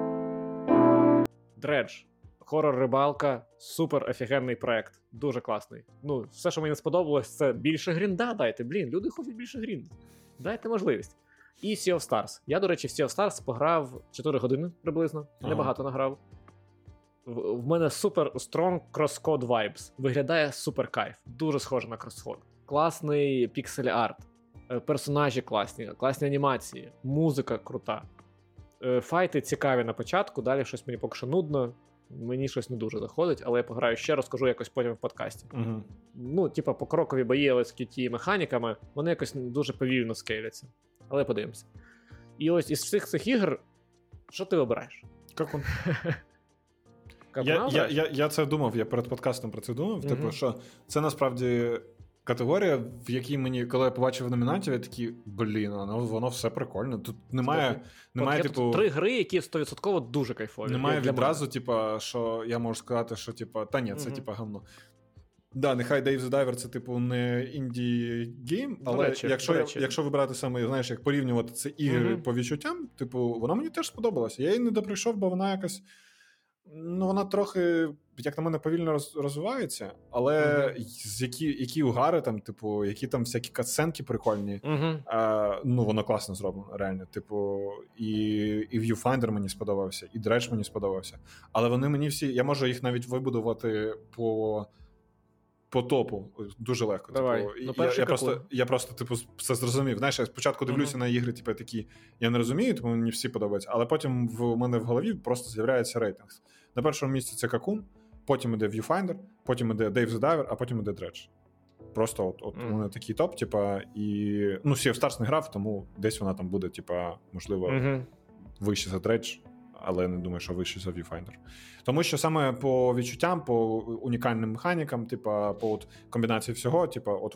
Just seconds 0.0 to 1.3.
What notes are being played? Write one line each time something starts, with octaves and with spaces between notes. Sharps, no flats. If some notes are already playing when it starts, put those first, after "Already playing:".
Already playing: E3 A3 C4 E4 A4
B2 G#3 C4 D4 E4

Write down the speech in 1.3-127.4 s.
Дредж. Хорор рибалка, супер офігенний проект, дуже класний. Ну, все, що мені сподобалось, це більше грінда дайте. Блін, люди хочуть більше грінда. Дайте можливість. І Sea of Stars. Я, до речі, в Sea of Stars пограв 4 години приблизно, Ага. небагато награв. В, в мене супер strong crosscode vibes. Виглядає супер кайф. Дуже схоже на crosscode. Класний піксель арт, е, персонажі класні, класні анімації, музика крута. Е, Файти цікаві на початку, далі щось мені поки що нудно. Мені щось не дуже заходить, але я пограю ще, розкажу якось потім в подкасті. Угу. Ну, типа, покрокові бої, але з QT механіками, вони якось дуже повільно скейляться. Але подивимося. І ось із всіх цих ігр, що ти обираєш? Как он? Я, я, я, я це думав, я перед подкастом про це думав. Типу, що це насправді категорія, в якій мені, коли я побачив номінантів, я такий, блін, воно, воно все прикольно. Тут немає, От немає є типу. три гри, які 100% дуже кайфові. Немає відразу, типа, що я можу сказати, що типа, та ні, це Мгм. типа гавно. Да, нехай Dave the Diver це, типу, не інді гейм, але речі, якщо, речі. якщо вибирати саме, знаєш, як порівнювати це ігри Мгм. по відчуттям, типу, вона мені теж сподобалася. Я її не доприйшов, бо вона якась. Ну, вона трохи, як на мене, повільно роз, розвивається, але з які, які угари, там, типу, які там всякі катсценки прикольні. Угу. А, ну, воно класно зроблено, реально. Типу, і, і Viewfinder мені сподобався, і Dredge мені сподобався. Але вони мені всі. Я можу їх навіть вибудувати по. По топу дуже легко. Давай. Типу, Ну, я, я, просто, я просто, типу, це зрозумів. Знаєш, я спочатку дивлюся на ігри, типу, такі, я не розумію, тому мені всі подобаються. Але потім в мене в голові просто з'являється рейтинг. На першому місці це Какун, потім іде Viewfinder, потім іде Dave the Diver, а потім іде Dredge. Просто от, от Мгм. у мене такий топ, типа, і. Ну, Sea of Stars не грав, тому десь вона там буде, типа, можливо, Угу. вище за Dredge. але я не думаю, що вище за Viewfinder. Тому що саме по відчуттям, по унікальним механікам, типа по от комбінації всього, типа, от